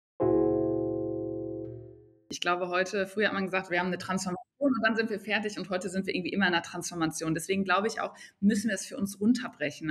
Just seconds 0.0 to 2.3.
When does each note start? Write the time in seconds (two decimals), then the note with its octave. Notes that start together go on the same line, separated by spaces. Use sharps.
0.20 C#2 A#2 E4 F#4 G#4 C5